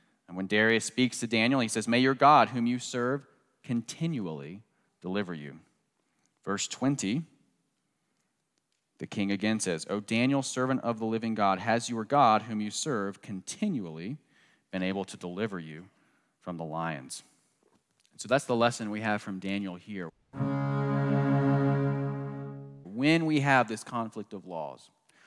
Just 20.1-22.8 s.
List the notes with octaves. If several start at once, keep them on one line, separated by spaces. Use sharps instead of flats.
C#3 G#3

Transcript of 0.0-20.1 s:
and when Darius speaks to Daniel, he says, May your God, whom you serve, continually deliver you. Verse 20, the king again says, O Daniel, servant of the living God, has your God, whom you serve, continually been able to deliver you from the lions? So that's the lesson we have from Daniel here.